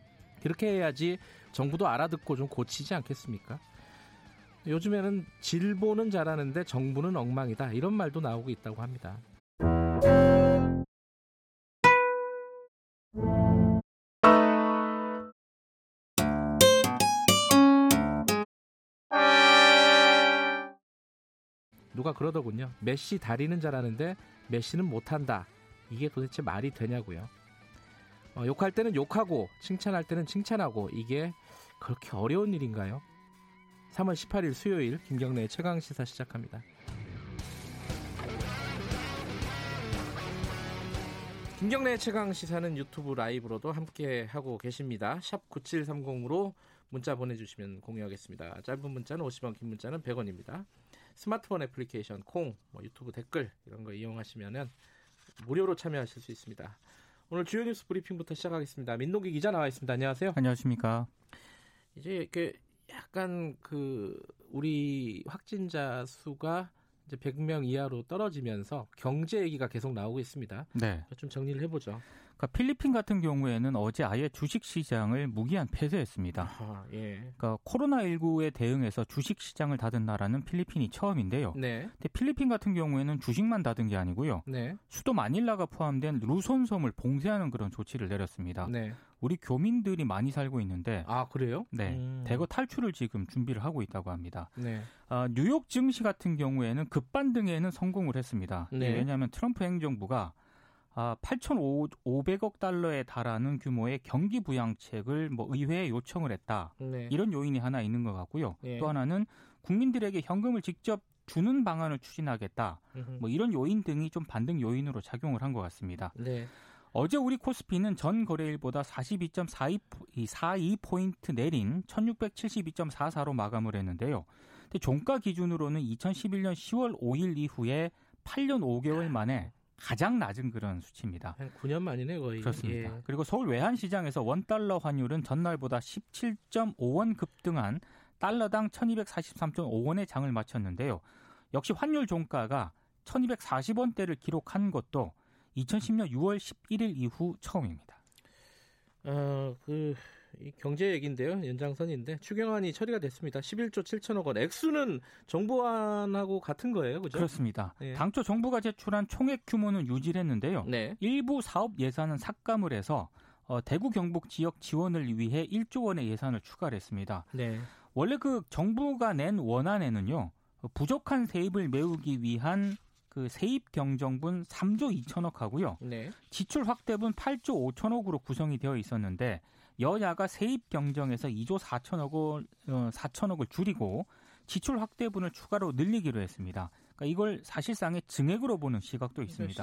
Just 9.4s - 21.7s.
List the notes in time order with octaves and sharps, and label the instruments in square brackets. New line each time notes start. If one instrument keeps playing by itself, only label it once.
[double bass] E2
[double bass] F1 C4 [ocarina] C#5
[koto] B4
[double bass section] A1 F2 A2 A3
[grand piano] A3 D#4 B4 C#6 E6
[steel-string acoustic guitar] D2
C5
B2
G#5
D5
C#4
D2
G#3
[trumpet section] G3 C#4 D4 D5 G5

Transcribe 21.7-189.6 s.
누가 그러더군요. 메시 다리는 잘하는데 메시는 못한다. 이게 도대체 말이 되냐고요. 어, 욕할 때는 욕하고 칭찬할 때는 칭찬하고 이게 그렇게 어려운 일인가요? 3월 18일 수요일 김경래의 최강 시사 시작합니다. 김경래의 최강 시사는 유튜브 라이브로도 함께 하고 계십니다. 샵 9730으로 문자 보내주시면 공유하겠습니다. 짧은 문자는 50원, 긴 문자는 100원입니다. 스마트폰 애플리케이션 콩, 뭐 유튜브 댓글 이런 거 이용하시면 무료로 참여하실 수 있습니다. 오늘 주요 뉴스 브리핑부터 시작하겠습니다. 민동기 기자 나와 있습니다. 안녕하세요. 안녕하십니까. 이제 이렇게 약간 그 우리 확진자 수가 이제 100명 이하로 떨어지면서 경제 얘기가 계속 나오고 있습니다. 네. 좀 정리를 해보죠. 그러니까 필리핀 같은 경우에는 어제 아예 주식 시장을 무기한 폐쇄했습니다. 아, 예. 그러니까 코로나19에 대응해서 주식 시장을 닫은 나라는 필리핀이 처음인데요. 네. 근데 필리핀 같은 경우에는 주식만 닫은 게 아니고요. 네. 수도 마닐라가 포함된 루손 섬을 봉쇄하는 그런 조치를 내렸습니다. 네. 우리 교민들이 많이 살고 있는데 아 그래요? 네, 음. 대거 탈출을 지금 준비를 하고 있다고 합니다. 네. 아, 뉴욕 증시 같은 경우에는 급반등에는 성공을 했습니다. 네. 왜냐하면 트럼프 행정부가 아, 8,500억 달러에 달하는 규모의 경기 부양책을 뭐 의회에 요청을 했다. 네. 이런 요인이 하나 있는 것 같고요. 네. 또 하나는 국민들에게 현금을 직접 주는 방안을 추진하겠다. 뭐 이런 요인 등이 좀 반등 요인으로 작용을 한 것 같습니다. 네. 어제 우리 코스피는 전 거래일보다 42.42 포인트 내린 1672.44로 마감을 했는데요. 근데 종가 기준으로는 2011년 10월 5일 이후에 8년 5개월 만에 가장 낮은 그런 수치입니다. 한 9년 만이네 거의. 그렇습니다. 예. 그리고 서울 외환시장에서 원달러 환율은 전날보다 17.5원 급등한 달러당 1243.5원의 장을 마쳤는데요. 역시 환율 종가가 1240원대를 기록한 것도 2010년 6월 11일 이후 처음입니다. 어, 그, 경제 얘기인데요. 연장선인데. 추경안이 처리가 됐습니다. 11조 7천억 원. 액수는 정부안하고 같은 거예요. 그죠? 그렇습니다. 네. 당초 정부가 제출한 총액 규모는 유지를 했는데요. 네. 일부 사업 예산은 삭감을 해서 어, 대구 경북 지역 지원을 위해 1조 원의 예산을 추가를 했습니다. 네. 원래 그 정부가 낸 원안에는요. 부족한 세입을 메우기 위한 그 세입 경정분 3조 2천억 하고요. 네. 지출 확대분 8조 5천억으로 구성이 되어 있었는데 여야가 세입 경정에서 2조 4천억을 어, 4천억을 줄이고 지출 확대분을 추가로 늘리기로 했습니다. 그러니까 이걸 사실상의 증액으로 보는 시각도 그러니까 있습니다.